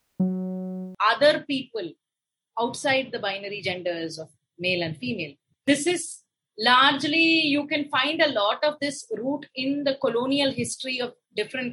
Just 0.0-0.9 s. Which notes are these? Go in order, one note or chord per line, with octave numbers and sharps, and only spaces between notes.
F#3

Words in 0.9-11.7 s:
other people outside the binary genders of male and female. This is largely you can find a lot of this root in the colonial history of different